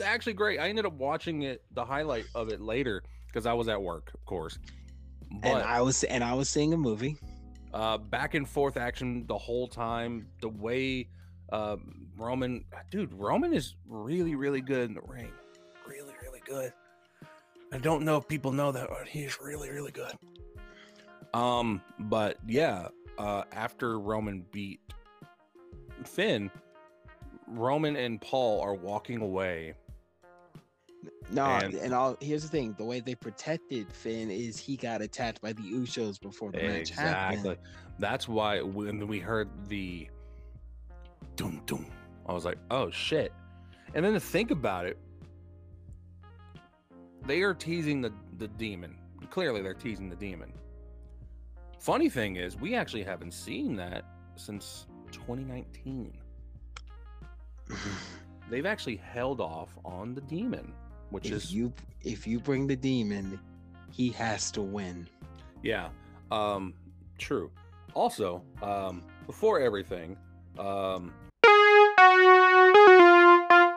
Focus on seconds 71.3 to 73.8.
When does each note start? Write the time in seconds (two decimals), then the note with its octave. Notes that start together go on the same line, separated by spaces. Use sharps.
71.44 A#4
71.48 G#4
71.98 F#4
72.74 G#4
72.87 F#4
72.99 F4
73.50 F4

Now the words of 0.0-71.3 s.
actually great. I ended up watching it, the highlight of it later, because I was at work, of course. and I was and I was seeing a movie. uh, back and forth action the whole time. The way uh, Roman, dude, Roman is really, really good in the ring. Really, really good. I don't know if people know that, but he's really, really good. Um, but yeah, uh, after Roman beat Finn, Roman and Paul are walking away. No, And- and, all here's the thing: the way they protected Finn is he got attacked by the Usos before the match Exactly. happened. That's why when we heard the dum dum, I was like, oh shit. And then to think about it, they are teasing the, the demon. Clearly, they're teasing the demon. Funny thing is, we actually haven't seen that since 2019. They've actually held off on the demon, which if is you if you bring the demon, he has to win. Yeah. Um, true. Also, um, before everything, um,